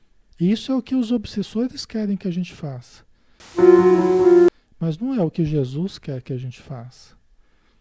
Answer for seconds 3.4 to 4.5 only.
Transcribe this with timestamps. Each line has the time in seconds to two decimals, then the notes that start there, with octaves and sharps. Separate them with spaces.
3.58 F#3 F4
3.79 F#3
3.88 E4
3.98 F#3
4.19 F#3 F4